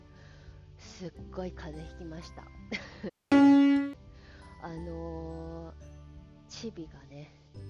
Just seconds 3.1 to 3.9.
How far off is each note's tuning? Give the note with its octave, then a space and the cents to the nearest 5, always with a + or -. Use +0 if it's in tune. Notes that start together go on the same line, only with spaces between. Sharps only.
C#4 +15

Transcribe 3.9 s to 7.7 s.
あのー、チビがね